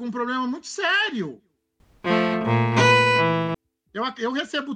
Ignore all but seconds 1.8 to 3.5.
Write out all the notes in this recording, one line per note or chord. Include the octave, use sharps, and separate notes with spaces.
F3 A3
A#2
B4
E3